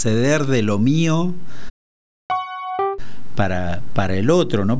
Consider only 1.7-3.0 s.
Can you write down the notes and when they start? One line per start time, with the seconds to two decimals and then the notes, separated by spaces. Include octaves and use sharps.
2.30 F#5 C#6
2.79 G4